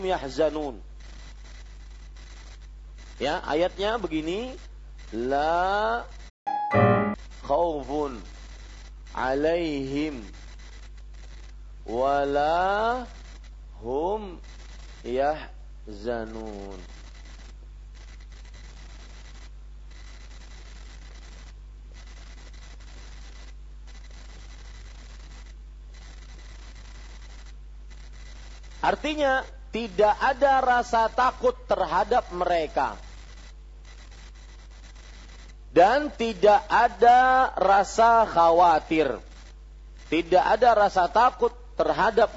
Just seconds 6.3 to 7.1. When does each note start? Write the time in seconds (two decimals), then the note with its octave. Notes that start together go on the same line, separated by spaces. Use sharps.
6.47 G#5
6.71 A#1 G2 C#5 D6 B6
6.93 G#3